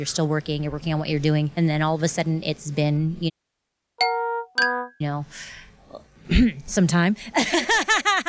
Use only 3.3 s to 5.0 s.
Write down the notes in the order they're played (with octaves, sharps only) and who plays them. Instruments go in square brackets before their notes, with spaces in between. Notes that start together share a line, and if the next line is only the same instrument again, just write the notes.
[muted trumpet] A#4 [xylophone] F#5
[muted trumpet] B3 [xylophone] G6 G#6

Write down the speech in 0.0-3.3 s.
You're still working. You're working on what you're doing, and then all of a sudden it's been you